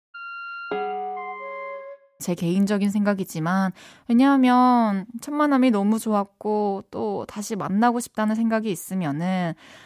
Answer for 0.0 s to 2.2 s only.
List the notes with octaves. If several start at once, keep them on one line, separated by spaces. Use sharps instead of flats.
F6
G3 G#4 F#5
C6
C#5